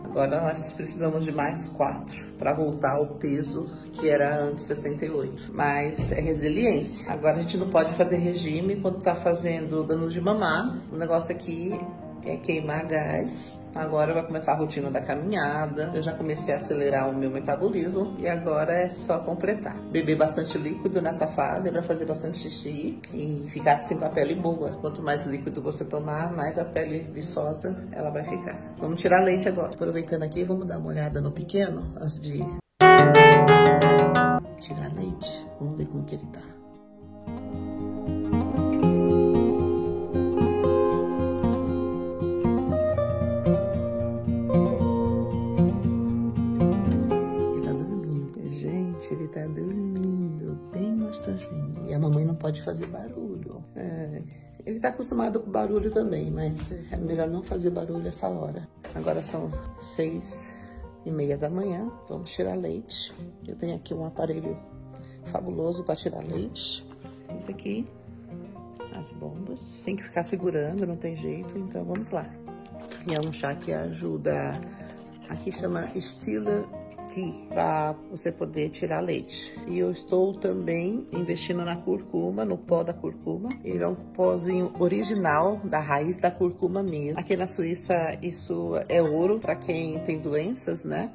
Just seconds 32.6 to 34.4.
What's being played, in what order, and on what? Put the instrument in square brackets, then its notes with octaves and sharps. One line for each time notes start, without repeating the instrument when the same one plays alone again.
[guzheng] E2 [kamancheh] F#4
[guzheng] D3
[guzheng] E2 [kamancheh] A4
[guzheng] F#3
[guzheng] E2 [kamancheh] G#4
[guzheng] D3
[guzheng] E2 [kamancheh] G#4
[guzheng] F#3
B3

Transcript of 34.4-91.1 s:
tirar leite. Vamos ver como que ele tá. Ele tá dormindo, bem gostosinho. E a mamãe não pode fazer barulho. É, ele tá acostumado com barulho também, mas é melhor não fazer barulho essa hora. Agora são seis e meia da manhã, vamos tirar leite. Eu tenho aqui um aparelho fabuloso para tirar leite. Esse aqui, as bombas. Tem que ficar segurando, não tem jeito, então vamos lá. E é um chá que ajuda, aqui chama Stiller aqui para você poder tirar leite. E eu estou também investindo na curcuma, no pó da curcuma. Ele é um pozinho original da raiz da curcuma mesmo. Aqui na Suíça isso é ouro para quem tem doenças, né?